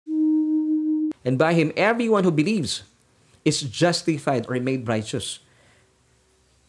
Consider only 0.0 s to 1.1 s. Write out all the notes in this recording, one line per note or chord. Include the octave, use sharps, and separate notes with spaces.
D#4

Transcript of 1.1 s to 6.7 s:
And by Him, everyone who believes is justified or made righteous.